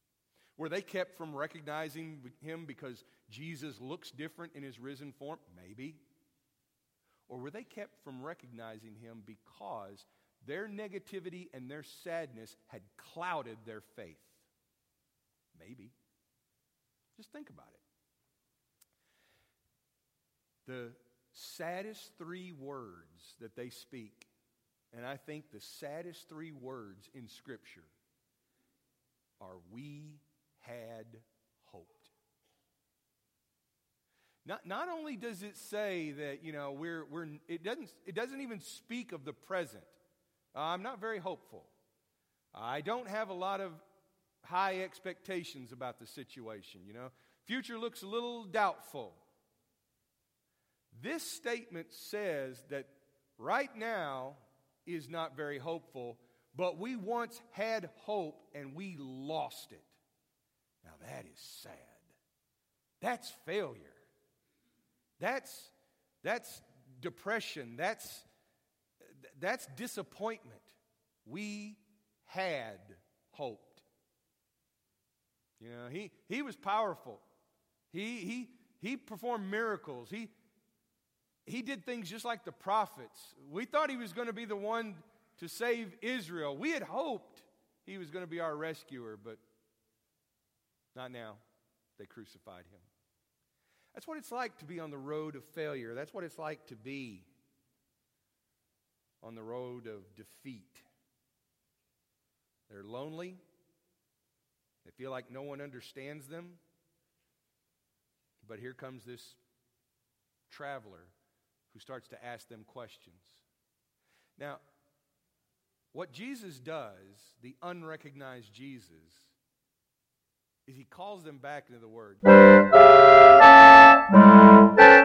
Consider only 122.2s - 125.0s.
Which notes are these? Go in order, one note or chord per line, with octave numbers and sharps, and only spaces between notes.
G2 G3 B4 C5
C#3 G4 E5 F5
A#3 C#4 C#5 D5 E5 A5
A2 G3 G#3
C#4 A4 B4 C5 G5 A5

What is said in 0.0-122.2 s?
Were they kept from recognizing him because Jesus looks different in his risen form? Maybe. Or were they kept from recognizing him because their negativity and their sadness had clouded their faith? Maybe. Just think about it. The saddest three words that they speak and I think the saddest three words in Scripture are we had hoped. Not, not only does it say that, you know, we're, we're, it, doesn't, it doesn't even speak of the present. Uh, I'm not very hopeful. I don't have a lot of high expectations about the situation, you know. Future looks a little doubtful. This statement says that right now is not very hopeful, but we once had hope and we lost it. Now that is sad. That's failure. That's, that's depression. That's, that's disappointment. We had hoped. You know, he, he was powerful. He, he, he performed miracles. He, he did things just like the prophets. We thought he was going to be the one to save Israel. We had hoped he was going to be our rescuer, but not now. They crucified him. That's what it's like to be on the road of failure. That's what it's like to be on the road of defeat. They're lonely. They feel like no one understands them. But here comes this traveler who starts to ask them questions. Now, what Jesus does, the unrecognized Jesus, is he calls them back into the Word.